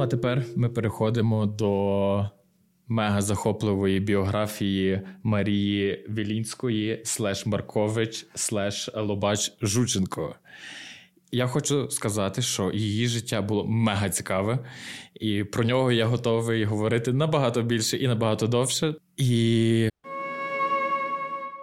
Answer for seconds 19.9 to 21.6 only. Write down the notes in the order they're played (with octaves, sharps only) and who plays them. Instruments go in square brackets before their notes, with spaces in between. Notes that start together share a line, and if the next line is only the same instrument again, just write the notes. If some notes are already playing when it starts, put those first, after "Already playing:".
[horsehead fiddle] C#5